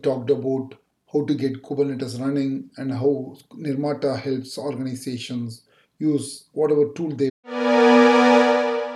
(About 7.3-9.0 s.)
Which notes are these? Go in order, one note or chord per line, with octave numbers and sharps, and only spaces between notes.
B3 A#4 D5 G#5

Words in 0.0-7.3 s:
talked about how to get Kubernetes running and how Nirmata helps organizations use whatever tool they